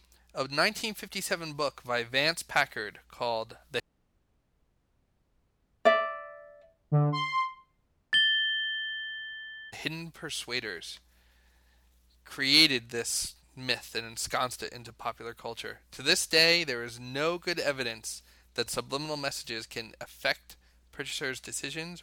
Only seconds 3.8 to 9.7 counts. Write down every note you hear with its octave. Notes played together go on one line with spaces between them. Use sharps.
D5 E5
D3
C6
A6 G7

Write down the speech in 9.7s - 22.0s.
Hidden Persuaders created this myth and ensconced it into popular culture. To this day, there is no good evidence that subliminal messages can affect purchasers' decisions